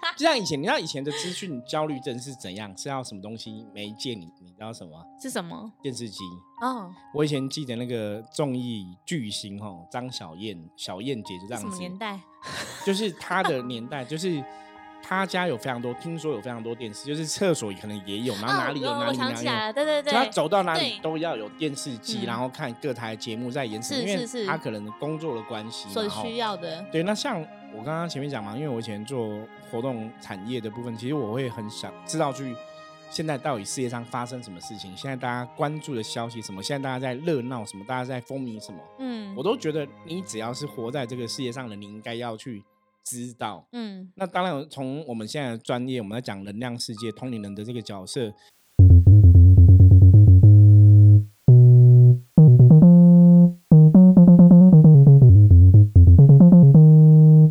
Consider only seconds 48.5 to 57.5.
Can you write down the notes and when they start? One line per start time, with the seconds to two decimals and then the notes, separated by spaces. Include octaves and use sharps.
48.79 F#2
48.90 F2
49.07 F#2
49.12 G#2
49.24 F2
49.35 F2
49.45 F#2
49.58 F2
49.69 F#2
49.80 F#2
49.91 F#2
50.02 F#2
50.14 G#2
50.28 F#2
50.43 G#2
51.48 B2
52.38 D#3
52.48 B2
52.59 B2
52.70 D#3
52.82 F3
53.72 D#3
53.95 F#3
54.17 F3
54.28 F3
54.39 F3
54.51 F3
54.61 F#3
54.73 D#3
54.84 D#3
54.95 C#3
55.07 C#3
55.22 B2
55.29 F#2
55.35 G#2
55.51 F2
55.62 F#2
55.74 G#2
55.96 F2
56.07 F2
56.19 C#3
56.29 C#3
56.40 F3
56.52 F3
56.63 C#3
56.74 D#3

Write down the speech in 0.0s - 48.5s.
就像以前，你知道以前的资讯焦虑症是怎样？是要什么东西没见？你你知道什么？是什么？电视机。哦，我以前记得那个综艺巨星哈，张小燕，小燕姐就这样子。什么年代？就是她的年代，就是她家有非常多，听说有非常多电视，就是厕所可能也有，然后哪里有哪里哪里有，对对对，他走到哪里都要有电视机，然后看各台节目在演什么，因为他可能工作的关系，所需要的。对，那像。我刚刚前面讲嘛，因为我以前做活动产业的部分，其实我会很想知道去现在到底世界上发生什么事情，现在大家关注的消息什么，现在大家在热闹什么，大家在风靡什么，嗯，我都觉得你只要是活在这个世界上的，你应该要去知道，嗯，那当然从我们现在的专业，我们在讲能量世界通灵人的这个角色，